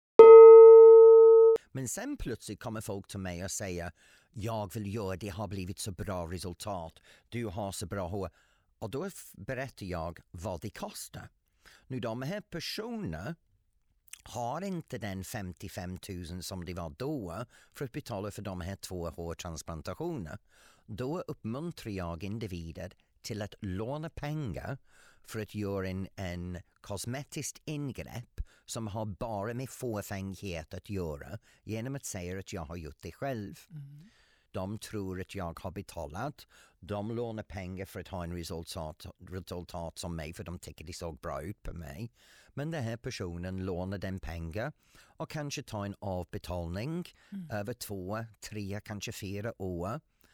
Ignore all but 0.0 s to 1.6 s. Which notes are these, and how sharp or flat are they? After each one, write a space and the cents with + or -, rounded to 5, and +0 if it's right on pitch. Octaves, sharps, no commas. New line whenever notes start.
A4 +45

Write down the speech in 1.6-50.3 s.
Men sen plötsligt kommer folk till mig och säger jag vill göra det, har blivit så bra resultat, du har så bra hår. Och då berättar jag vad det kostar. Nu de här personerna har inte den 55 000 som det var då för att betala för de här två hårtransplantationerna. Då uppmuntrar jag individer till att låna pengar för att göra en, en kosmetiskt ingrepp som har bara med fåfänghet att göra genom att säga att jag har gjort det själv. Mm. De tror att jag har betalat. De lånar pengar för att ha en resultat, resultat som mig för de tycker det såg bra ut på mig. Men den här personen lånar den pengar och kanske tar en avbetalning mm. över två, tre, kanske fyra år